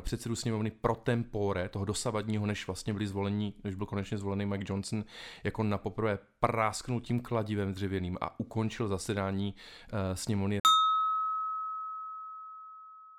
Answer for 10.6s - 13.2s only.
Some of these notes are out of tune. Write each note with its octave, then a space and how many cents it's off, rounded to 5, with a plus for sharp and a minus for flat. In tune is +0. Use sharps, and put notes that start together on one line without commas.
E6 -45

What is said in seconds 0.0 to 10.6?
předsedu sněmovny pro tempore, toho dosavadního, než vlastně byli zvolení, než byl konečně zvolený Mike Johnson, jako na poprvé prásknul tím kladivem dřevěným a ukončil zasedání uh, sněmovny